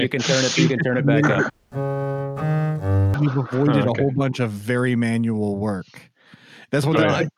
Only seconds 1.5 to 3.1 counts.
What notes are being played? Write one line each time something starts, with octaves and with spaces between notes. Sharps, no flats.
C#3
D#3
G2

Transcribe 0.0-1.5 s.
you can turn it. You can turn it back up.